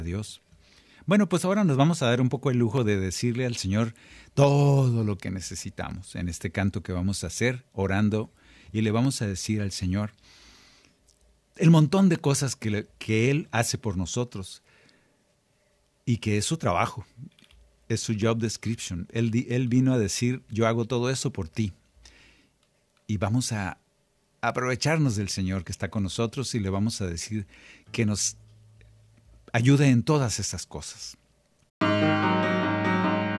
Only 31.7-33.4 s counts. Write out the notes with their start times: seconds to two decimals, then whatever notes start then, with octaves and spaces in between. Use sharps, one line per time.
31.81 G#2
32.02 D#3
32.22 F#3
32.43 F#3
32.63 G#2
32.85 F#3
33.04 G#2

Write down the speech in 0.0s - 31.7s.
Dios. Bueno, pues ahora nos vamos a dar un poco el lujo de decirle al Señor todo lo que necesitamos en este canto que vamos a hacer orando y le vamos a decir al Señor el montón de cosas que, que Él hace por nosotros y que es su trabajo, es su job description. Él, él vino a decir, yo hago todo eso por ti. Y vamos a aprovecharnos del Señor que está con nosotros y le vamos a decir que nos ayude en todas estas cosas.